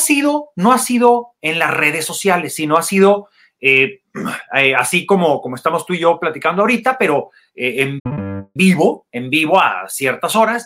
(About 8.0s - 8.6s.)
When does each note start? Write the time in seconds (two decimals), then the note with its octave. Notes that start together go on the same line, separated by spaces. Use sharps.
8.06 B2
8.12 D3
8.18 G2